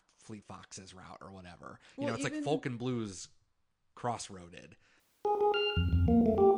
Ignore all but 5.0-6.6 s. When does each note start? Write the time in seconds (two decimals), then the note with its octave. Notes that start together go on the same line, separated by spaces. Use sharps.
5.25 G#4
5.41 G#4
5.54 F6
5.76 F2
5.93 F2
6.08 A#3
6.26 A3
6.38 G4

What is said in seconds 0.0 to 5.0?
Fleet Foxes route or whatever. You know, it's like folk and blues crossroaded,